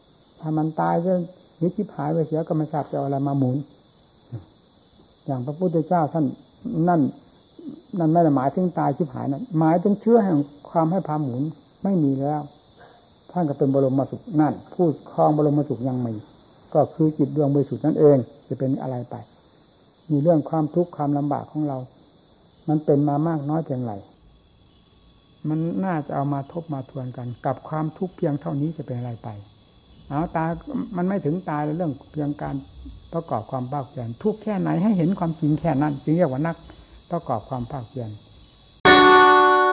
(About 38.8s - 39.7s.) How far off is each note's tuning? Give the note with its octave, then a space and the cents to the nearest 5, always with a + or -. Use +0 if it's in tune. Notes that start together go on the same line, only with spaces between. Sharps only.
D4 +0 F#4 +0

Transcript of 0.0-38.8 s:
ถ้ามันตายจะหรือชิบหายไปเสียก็ไม่ทราบจะเอาอะไรมาหมุนอย่างพระพุทธเจ้าท่านนั่นนั่นไม่ได้หมายถึงตายชิบหายนั่นหมายถึงเชื้อแห่งความให้พาหมุนไม่มีแล้วท่านก็เป็นบรมมาสุขนั่นพูดคลองบรมมาสุขยังมีก็คือจิตดวงบริสุทธิ์นั่นเองจะเป็นอะไรไปมีเรื่องความทุกข์ความลำบากของเรามันเป็นมามากน้อยเพียงไรมันน่าจะเอามาทบมาทวนกัน กับความทุกข์เพียงเท่านี้จะเป็นอะไรไปเอาตามันไม่ถึงตายเรื่องเพียงการประกอบความภาคเพียรทุกแค่ไหนให้เห็นความจริงแค่นั้น จึงเรียกว่านักประกอบความภาคเพียร